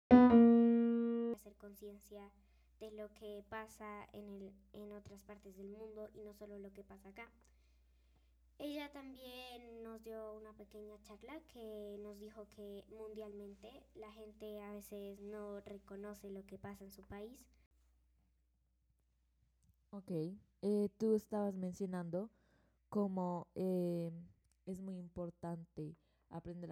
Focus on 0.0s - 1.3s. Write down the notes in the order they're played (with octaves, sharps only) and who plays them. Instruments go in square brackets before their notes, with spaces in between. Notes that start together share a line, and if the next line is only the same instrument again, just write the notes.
[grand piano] B3
A#3